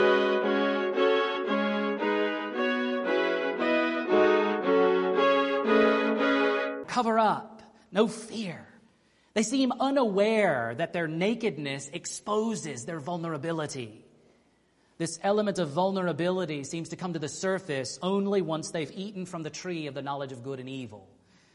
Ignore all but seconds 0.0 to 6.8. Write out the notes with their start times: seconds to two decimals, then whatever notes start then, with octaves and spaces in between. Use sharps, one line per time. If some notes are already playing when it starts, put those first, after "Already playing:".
Already playing: G#3 C#4 F#4 B4 D#5
0.42 G#3 C#4 F#4 C#5
0.94 C#4 F#4 A4 C#5
1.46 G#3 C#4 G#4 C#5
1.99 G#3 D#4 G#4 B4
2.51 B3 F#4 C#5
3.04 F#3 C#4 E4 G#4 B4
3.56 B3 E4 B4 D#5
4.08 G#3 D#4 F#4 A4
4.61 F#3 C#4 F#4 A4
5.13 C#4 G#4 C#5
5.66 A3 C#4 G#4 B4 D#5
6.18 C#4 G#4 B4 D#5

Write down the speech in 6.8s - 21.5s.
cover up. No fear. They seem unaware that their nakedness exposes their vulnerability. This element of vulnerability seems to come to the surface only once they've eaten from the tree of the knowledge of good and evil,